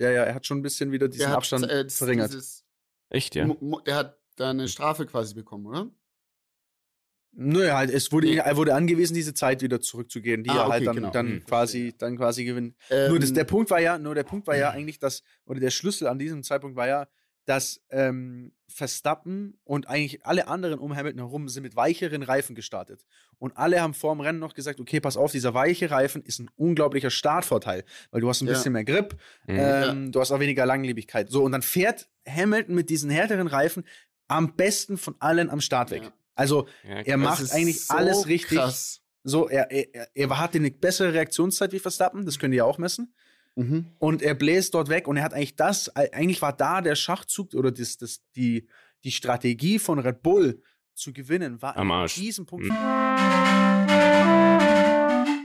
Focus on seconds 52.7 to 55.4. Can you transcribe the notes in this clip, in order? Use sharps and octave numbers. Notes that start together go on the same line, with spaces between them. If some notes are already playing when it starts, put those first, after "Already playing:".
Already playing: A3
C4
G3
F#3
G3
G3 D4
F#3
G3
E4
G3 D4
A3
G3
A3
B3
D4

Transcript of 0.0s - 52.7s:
Ja, ja, er hat schon ein bisschen wieder diesen hat, Abstand äh, verringert. dieses- Echt, ja? Der hat da eine Strafe quasi bekommen, oder? Nö, halt, es wurde, Nee. er wurde angewiesen, diese Zeit wieder zurückzugehen, die Ah, er halt okay, dann, genau. dann Hm, quasi, dann quasi gewinnt. Ähm, nur das, der Punkt war ja, nur der Punkt war ja eigentlich, dass, oder der Schlüssel an diesem Zeitpunkt war ja, dass ähm, Verstappen und eigentlich alle anderen um Hamilton herum sind mit weicheren Reifen gestartet. Und alle haben vor dem Rennen noch gesagt, okay, pass auf, dieser weiche Reifen ist ein unglaublicher Startvorteil, weil du hast ein Ja. bisschen mehr Grip, Mhm. ähm, du hast auch weniger Langlebigkeit. So, und dann fährt Hamilton mit diesen härteren Reifen am besten von allen am Start weg. Ja. Also Ja, er macht eigentlich so alles richtig. Krass. So, er, er, er hatte eine bessere Reaktionszeit wie Verstappen, das können die ja auch messen. Mhm. Und er bläst dort weg und er hat eigentlich das, eigentlich war da der Schachzug oder das, das, die, die Strategie von Red Bull zu gewinnen, war Am an Arsch. diesem Punkt Mhm.